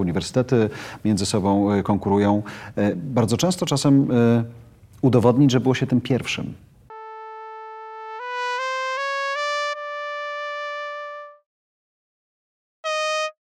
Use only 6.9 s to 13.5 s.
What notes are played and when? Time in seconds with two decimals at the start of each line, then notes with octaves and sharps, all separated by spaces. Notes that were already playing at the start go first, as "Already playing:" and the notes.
Already playing: A4
8.20 B4
8.59 C5
8.97 C#5
9.36 D5
9.75 D5
12.85 D#5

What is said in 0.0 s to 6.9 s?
Uniwersytety między sobą y, konkurują. Y, bardzo często czasem y, udowodnić, że było się tym pierwszym.